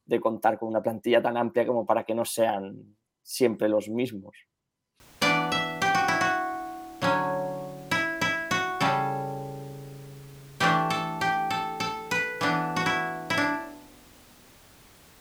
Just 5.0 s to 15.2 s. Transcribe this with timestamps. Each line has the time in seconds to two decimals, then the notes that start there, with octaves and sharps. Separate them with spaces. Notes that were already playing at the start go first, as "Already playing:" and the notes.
5.21 E3 B3 D4 D5
5.52 E5
5.82 G4
5.95 F#4
6.08 E4
6.21 F#4
7.02 D3 F#3 C#4
7.91 E4
8.21 E4
8.51 F#4
8.81 C#3 G3 C#4 A4
10.60 E3 A3 D4 G4
10.90 A4
11.21 G4
11.50 A4
11.80 A4
12.11 B4
12.41 E3 B3 D4
12.76 F#4
12.86 E4
13.30 E4
13.38 D4